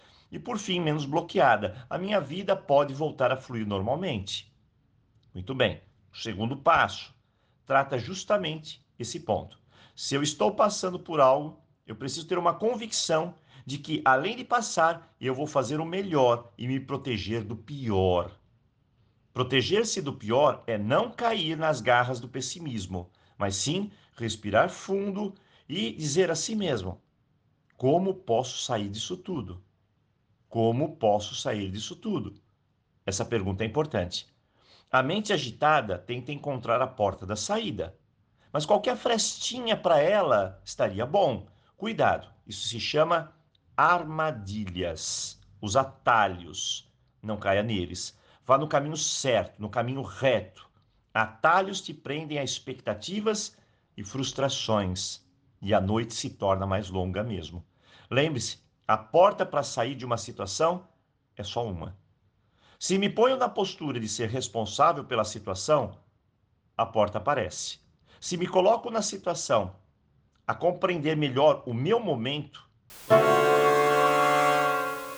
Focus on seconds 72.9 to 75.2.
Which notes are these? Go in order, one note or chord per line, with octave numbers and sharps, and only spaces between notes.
D3 A3 C#4 F4 F#4 C5 C#6